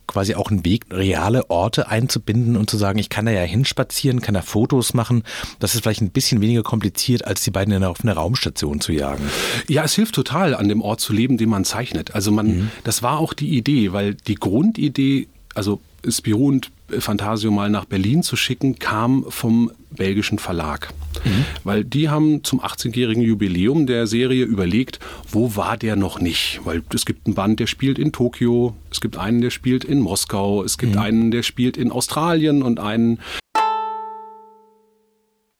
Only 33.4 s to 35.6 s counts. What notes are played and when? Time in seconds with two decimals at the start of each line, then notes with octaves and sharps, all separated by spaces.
33.55 G#3 A4